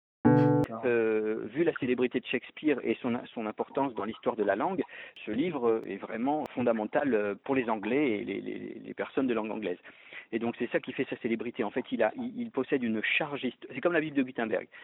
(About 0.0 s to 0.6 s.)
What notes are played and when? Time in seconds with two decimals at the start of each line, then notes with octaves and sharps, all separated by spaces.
0.25 B2 D3